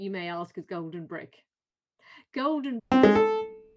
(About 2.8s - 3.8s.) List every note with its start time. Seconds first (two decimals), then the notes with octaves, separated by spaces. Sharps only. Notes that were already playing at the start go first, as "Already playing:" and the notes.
2.92 C4
3.03 G#3
3.15 A4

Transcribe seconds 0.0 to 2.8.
you may ask is golden brick. Golden